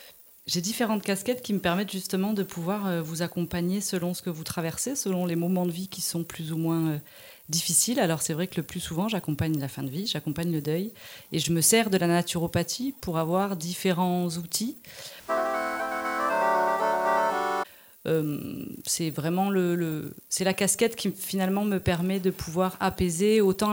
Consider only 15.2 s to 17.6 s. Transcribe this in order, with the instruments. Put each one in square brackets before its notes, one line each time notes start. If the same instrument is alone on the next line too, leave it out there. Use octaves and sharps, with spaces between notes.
[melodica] A3 C4 E4 G4
F#4
G4
F#5
A3 C4 E4 G5
F#5
F#5
D5
F#3 A3 D4 C5
G4
F#4
G4
F#3 A3 D4 A4
F#4
G4
A4
G3 D4 F#4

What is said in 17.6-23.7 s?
Euh, c'est vraiment le, c'est la casquette qui finalement me permet de pouvoir apaiser autant